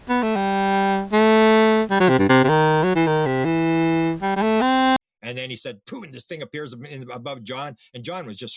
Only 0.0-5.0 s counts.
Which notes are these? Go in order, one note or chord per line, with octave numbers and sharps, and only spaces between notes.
B3
A3
G3
A3
G3
F#3
C3
G2
C3
C3
D#3
F#3
E3
D#3
C3
E3
G3
G3
A3
C4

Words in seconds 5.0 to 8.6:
And then he said, "Pooh!" And this thing appears above John, and John was just